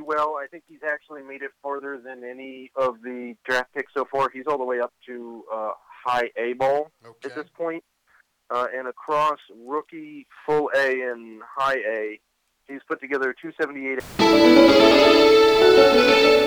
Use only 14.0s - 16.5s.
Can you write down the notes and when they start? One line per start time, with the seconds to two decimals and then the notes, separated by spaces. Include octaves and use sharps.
14.20 E4 A4
14.33 D4
14.45 B3
14.56 C#4
14.68 C#4 G#4
14.80 E4 A4
14.91 D4 G#4
15.03 E4 A4
15.55 E4
15.62 F#4
15.77 C#4
15.92 B3
15.98 B4
16.08 C#4 A4
16.24 D4